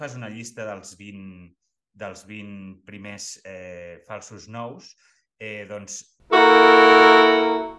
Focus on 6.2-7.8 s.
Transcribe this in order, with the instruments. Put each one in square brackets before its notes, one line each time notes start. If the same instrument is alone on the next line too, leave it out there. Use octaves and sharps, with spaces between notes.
[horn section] A#3 E4 F#4 A4 A#4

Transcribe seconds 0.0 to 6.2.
fas una llista dels 20, dels 20 primers eh, falsos nous, eh, doncs